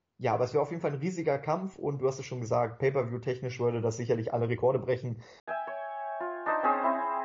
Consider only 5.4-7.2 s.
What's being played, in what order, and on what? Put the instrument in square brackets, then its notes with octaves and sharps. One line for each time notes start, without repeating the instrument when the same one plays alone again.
[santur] E5 G5 G#5
C#5
F4
D4 D#4 C5
C4 C#4 G#4 C5
C4 E4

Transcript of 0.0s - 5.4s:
ja, aber es wäre auf jeden Fall ein riesiger Kampf und du hast es schon gesagt, Pay-per-view technisch würde das sicherlich alle Rekorde brechen.